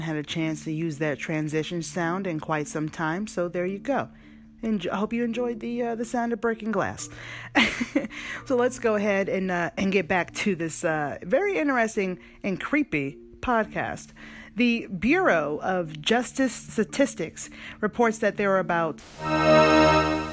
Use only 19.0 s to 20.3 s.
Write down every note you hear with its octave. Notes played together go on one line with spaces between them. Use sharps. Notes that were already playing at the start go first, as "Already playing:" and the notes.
D#2 D#4 E6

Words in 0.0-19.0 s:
had a chance to use that transition sound in quite some time, so there you go. And I hope you enjoyed the uh, the sound of breaking glass. so let's go ahead and uh, and get back to this uh, very interesting and creepy podcast. The Bureau of Justice Statistics reports that there are about